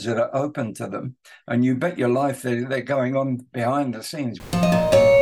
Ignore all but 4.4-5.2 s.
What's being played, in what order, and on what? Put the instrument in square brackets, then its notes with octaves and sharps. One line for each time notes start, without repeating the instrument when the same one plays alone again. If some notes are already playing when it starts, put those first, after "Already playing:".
[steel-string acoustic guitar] F3
D#5
A#2
A#2 C#5